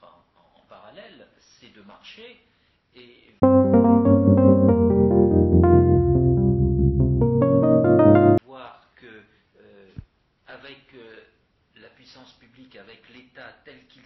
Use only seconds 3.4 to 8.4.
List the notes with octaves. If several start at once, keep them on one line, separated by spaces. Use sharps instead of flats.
G2 C4 C5
G3
A#3 A#4
A#3
G2 C#4 C#5
G2
C4 C5
G3
F2 A#3 A#4
C3 G3 G4
G3 F4
F2 D#4
F2
F4
C3
C#2
C3
G3
C#2
C#2
C3
G#2 A#3 A#4
F3 C#4 C#5
A#3 D#4 D#5
G#2 F4 F5
D#4 D#5
G#2
F4 F5